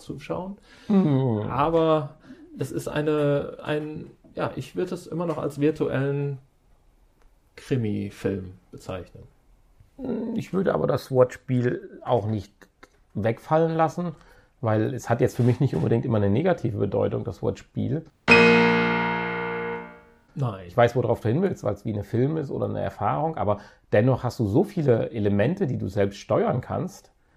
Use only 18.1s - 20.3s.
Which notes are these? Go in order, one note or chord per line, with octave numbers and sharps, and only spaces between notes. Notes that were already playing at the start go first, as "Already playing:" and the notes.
A#1 A#3 D#7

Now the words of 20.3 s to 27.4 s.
Nein. Ich weiß, worauf du hin willst, weil es wie ein Film ist oder eine Erfahrung, aber dennoch hast du so viele Elemente, die du selbst steuern kannst.